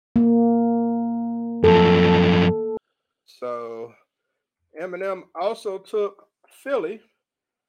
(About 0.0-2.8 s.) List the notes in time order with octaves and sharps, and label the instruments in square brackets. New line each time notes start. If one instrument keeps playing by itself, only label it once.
[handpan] A#3
[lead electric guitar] F#2 F3 [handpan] A4